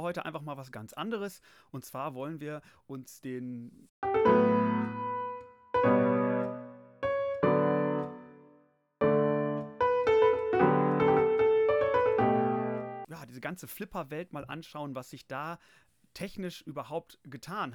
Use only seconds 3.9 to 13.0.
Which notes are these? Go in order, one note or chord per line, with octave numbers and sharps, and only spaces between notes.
G4
A4
A2 F#3 B3 B4
B4
B2 G3 B3 C#5
C#5
D3 F#3 B3 D5
D3 A3 D5
B4
A4
B4
A4
F#4
D3 F#3 B3 G4
A4
G4
A4
A4
D5
C#5
B4
A4
B2 A3 G4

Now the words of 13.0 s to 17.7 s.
ja, diese ganze Flipper-Welt mal anschauen, was sich da technisch überhaupt getan